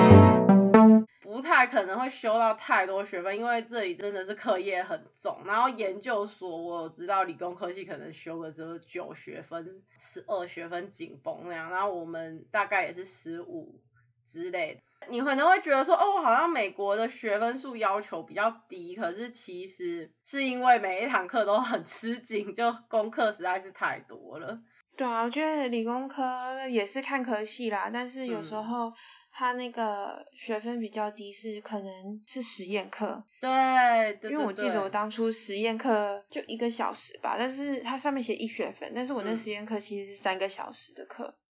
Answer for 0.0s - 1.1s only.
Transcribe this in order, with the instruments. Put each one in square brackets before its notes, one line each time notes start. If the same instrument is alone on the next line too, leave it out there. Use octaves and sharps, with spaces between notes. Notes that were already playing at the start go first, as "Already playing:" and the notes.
Already playing: [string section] B2 F#3 A3 D#4
[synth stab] G2
G3
A3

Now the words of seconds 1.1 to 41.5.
不太可能会修到太多学分，因为这里真的是课业很重。然后研究所，我知道理工科系可能修个只有九学分、十二学分紧绷那样。然后我们大概也是十五之类的。你可能会觉得说，哦，好像美国的学分数要求比较低，可是其实是因为每一堂课都很吃紧，就功课实在是太多了。对啊，我觉得理工科也是看科系啦，但是有时候。嗯他那个学分比较低，是可能是实验课。对，对，对，对，因为我记得我当初实验课就一个小时吧，但是它上面写一学分，但是我那实验课其实是三个小时的课。